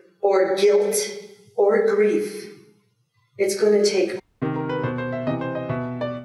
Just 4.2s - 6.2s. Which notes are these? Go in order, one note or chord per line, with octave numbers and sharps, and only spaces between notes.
C3 D#3
A#4
B4
B2 C5
C5
E5
C3 E3 D#5
C5
D#5
B2 E5
D5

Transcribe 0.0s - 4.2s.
or guilt, or grief. It's going to take